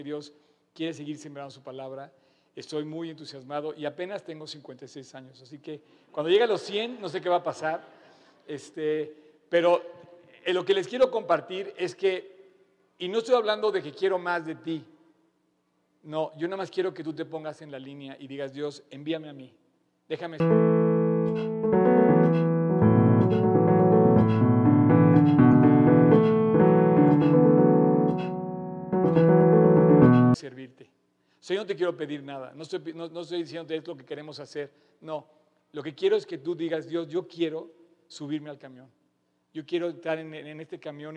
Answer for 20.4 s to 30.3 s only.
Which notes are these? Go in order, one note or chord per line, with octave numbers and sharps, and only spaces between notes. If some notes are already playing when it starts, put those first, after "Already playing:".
Already playing: E3
A3
A3
F#3
B3
A3
E3
F#3
A2
B2
B2
F#3
A3
F#3
E3
F#3
F#3
A3
B2
A2
B2
D3
E3
D3
B2
B2
D3
E3
A3
E3
F#3
D3
D3
E3
B3
A3
F#3
F#3
E3
E3
F#3
F#3
A3
F#3
E3
D3
B2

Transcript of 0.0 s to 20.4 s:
Dios quiere seguir sembrando su palabra. Estoy muy entusiasmado y apenas tengo 56 años, así que cuando llegue a los 100 no sé qué va a pasar. Este, pero eh, lo que les quiero compartir es que, y no estoy hablando de que quiero más de ti, no, yo nada más quiero que tú te pongas en la línea y digas, Dios, envíame a mí, déjame